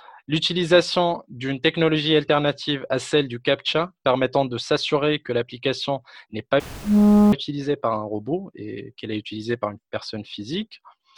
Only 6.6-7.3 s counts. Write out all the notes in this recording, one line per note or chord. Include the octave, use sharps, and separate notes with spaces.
G#3